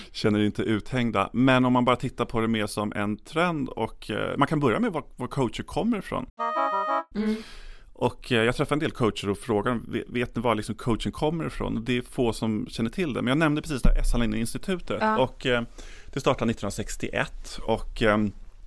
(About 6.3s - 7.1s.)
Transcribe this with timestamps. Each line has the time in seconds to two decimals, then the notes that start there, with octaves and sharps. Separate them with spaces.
6.39 A#3 D#5
6.56 C#4 E4
6.72 G3
6.88 C#4 E4